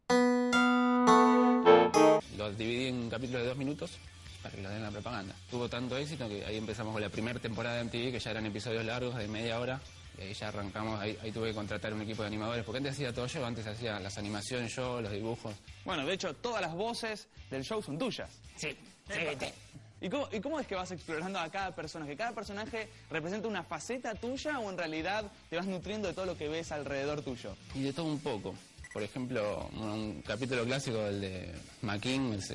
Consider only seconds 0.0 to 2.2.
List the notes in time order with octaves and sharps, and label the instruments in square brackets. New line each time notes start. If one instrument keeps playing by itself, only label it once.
[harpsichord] B3
[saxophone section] B3 [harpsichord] F5
[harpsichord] A3 F#5
[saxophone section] F2 A#2 A4
[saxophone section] D#3 A3 D#4 [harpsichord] G#4